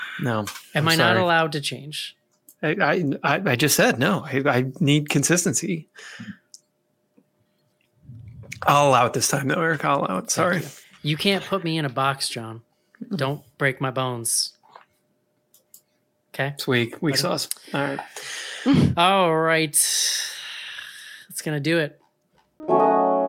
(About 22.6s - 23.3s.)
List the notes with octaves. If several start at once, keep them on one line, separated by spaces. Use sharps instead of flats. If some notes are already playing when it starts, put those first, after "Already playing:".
Already playing: D#4
F#3 A3 C#4
D#5 F#5